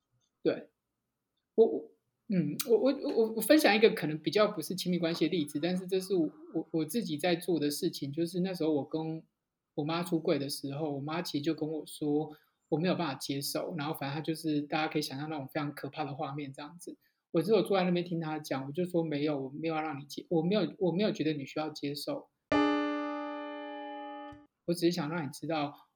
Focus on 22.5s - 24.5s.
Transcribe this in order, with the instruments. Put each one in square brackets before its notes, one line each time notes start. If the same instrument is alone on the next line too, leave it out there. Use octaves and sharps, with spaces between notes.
[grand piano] D4 G#4